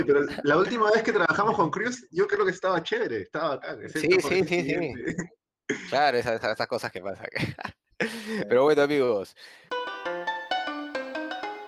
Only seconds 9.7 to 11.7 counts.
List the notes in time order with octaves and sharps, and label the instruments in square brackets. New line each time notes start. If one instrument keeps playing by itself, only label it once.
[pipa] B4
G4
F3
A5
F#5
D4
C4
D#4
F#5
G#4